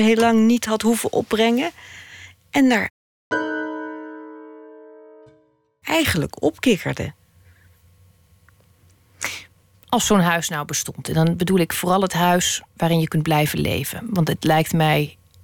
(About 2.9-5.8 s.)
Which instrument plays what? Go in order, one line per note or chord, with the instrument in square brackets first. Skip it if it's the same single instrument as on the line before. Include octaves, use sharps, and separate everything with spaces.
[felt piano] D#4 A4 C#5 [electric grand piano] B5 F#6 G6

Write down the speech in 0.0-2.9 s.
heel lang niet had hoeven opbrengen. En daar